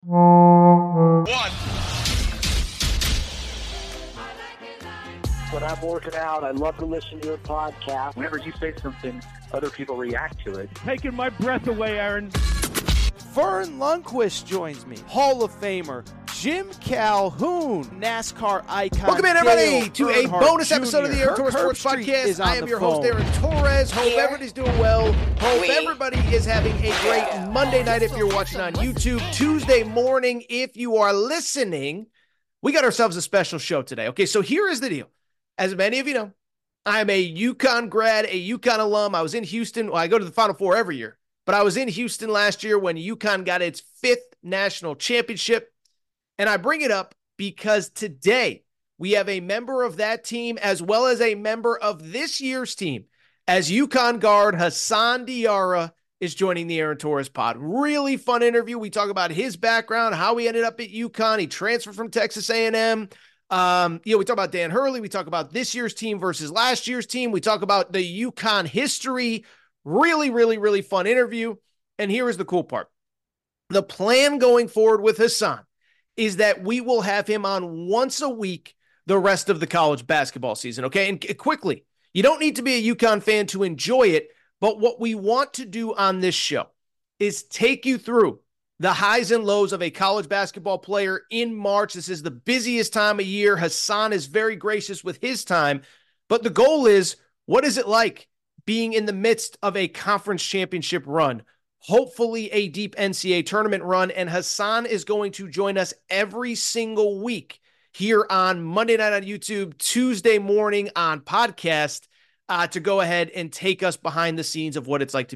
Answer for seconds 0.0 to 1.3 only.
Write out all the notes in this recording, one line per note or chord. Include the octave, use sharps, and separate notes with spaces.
F3
E3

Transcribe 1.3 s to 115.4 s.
Three, two, one. When I'm working out, I love to listen to your podcast. Whenever you say something, other people react to it. Taking my breath away, Aaron. Vern Lundquist joins me, Hall of Famer. Jim Calhoun, NASCAR icon. Welcome in, everybody, Dale to a bonus Jr. episode of the Aaron Torres Sports Podcast. I am your host, phone. Aaron Torres. Hope everybody's doing well. Hope everybody is having a great Monday night if you're watching on YouTube. Tuesday morning, if you are listening, we got ourselves a special show today. Okay, so here is the deal. As many of you know, I'm a UConn grad, a UConn alum. I was in Houston. Well, I go to the Final Four every year, but I was in Houston last year when UConn got its fifth national championship. And I bring it up because today we have a member of that team as well as a member of this year's team as UConn guard Hassan Diarra is joining the Aaron Torres pod. Really fun interview. We talk about his background, how he ended up at UConn. He transferred from Texas A&M. Um, you know, we talk about Dan Hurley. We talk about this year's team versus last year's team. We talk about the UConn history. Really, really, really fun interview. And here is the cool part. The plan going forward with Hassan is that we will have him on once a week the rest of the college basketball season. Okay. And quickly, you don't need to be a UConn fan to enjoy it. But what we want to do on this show is take you through the highs and lows of a college basketball player in March. This is the busiest time of year. Hassan is very gracious with his time. But the goal is what is it like being in the midst of a conference championship run? hopefully a deep NCAA tournament run. And Hassan is going to join us every single week here on Monday night on YouTube, Tuesday morning on podcast uh, to go ahead and take us behind the scenes of what it's like to